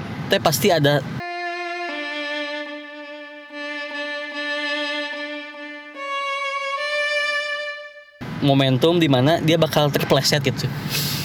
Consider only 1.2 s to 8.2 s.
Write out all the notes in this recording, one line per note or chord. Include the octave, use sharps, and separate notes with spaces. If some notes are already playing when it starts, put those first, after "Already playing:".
Already playing: F4
D4
D4
D4
D4
D4
D4
D4
C#5
D5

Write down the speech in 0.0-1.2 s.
teh pasti ada